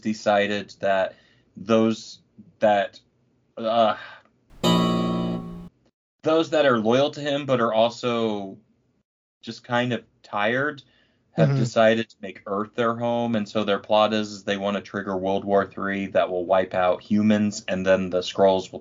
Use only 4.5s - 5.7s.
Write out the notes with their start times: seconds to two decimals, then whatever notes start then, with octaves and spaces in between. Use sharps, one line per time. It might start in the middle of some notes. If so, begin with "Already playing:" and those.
4.64 A#1 C#4 E4 D#5 B5